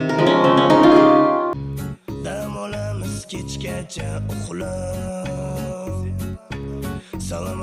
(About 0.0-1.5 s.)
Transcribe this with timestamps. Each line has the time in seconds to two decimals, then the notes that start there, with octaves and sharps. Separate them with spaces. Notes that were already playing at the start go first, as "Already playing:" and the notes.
Already playing: C3 D#3
0.09 A#4
0.18 F3 G#3
0.27 C#4
0.44 C#3 C4
0.57 C#4
0.70 G#3 D#4
0.83 F4
0.92 C#3 G4 G#4